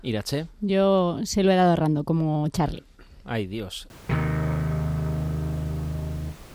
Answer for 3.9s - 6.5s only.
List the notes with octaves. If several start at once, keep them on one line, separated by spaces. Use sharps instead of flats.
D#2 C3 D#3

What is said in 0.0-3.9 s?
Irache. Yo se lo he dado a Rando como Charlie. Ay, Dios.